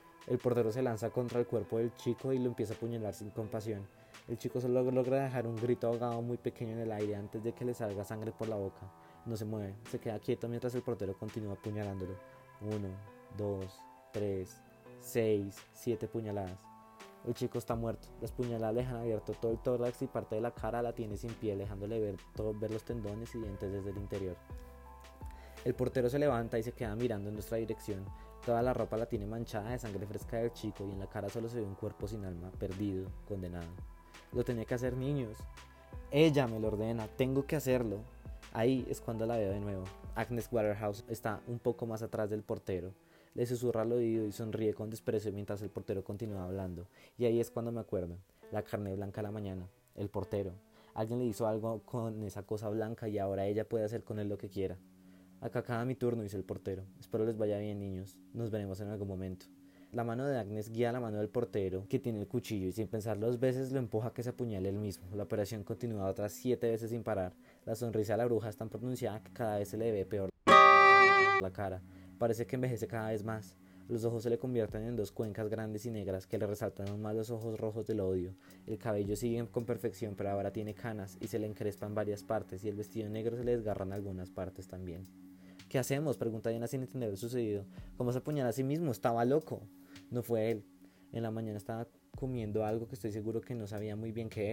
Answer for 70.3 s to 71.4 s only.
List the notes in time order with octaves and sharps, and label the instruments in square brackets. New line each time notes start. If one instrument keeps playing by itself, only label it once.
[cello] G4 [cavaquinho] C#5 D#5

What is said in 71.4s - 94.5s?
la cara. Parece que envejece cada vez más. Los ojos se le convierten en dos cuencas grandes y negras que le resaltan aún más los ojos rojos del odio. El cabello sigue con perfección, pero ahora tiene canas y se le encrespa en varias partes, y el vestido negro se le desgarra en algunas partes también. ¿Qué hacemos? pregunta Diana sin entender lo sucedido. ¿Cómo se apuñala a sí mismo? Estaba loco. No fue él. En la mañana estaba comiendo algo que estoy seguro que no sabía muy bien qué